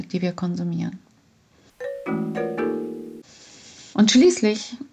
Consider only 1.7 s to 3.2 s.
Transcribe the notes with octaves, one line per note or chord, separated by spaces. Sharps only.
B4 C#5
E3 G#3 A3 C#4 E4 F#4
F4 A#4 B4 C#5 D5 F#5
A#3 D#4 F4 G4 A4 A#4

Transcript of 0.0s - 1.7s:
die wir konsumieren.